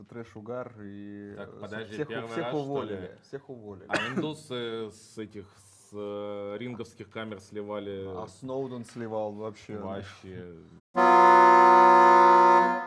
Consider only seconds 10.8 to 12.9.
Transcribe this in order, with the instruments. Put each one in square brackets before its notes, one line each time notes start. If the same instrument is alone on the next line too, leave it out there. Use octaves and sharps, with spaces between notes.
[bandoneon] F#3 B3 F4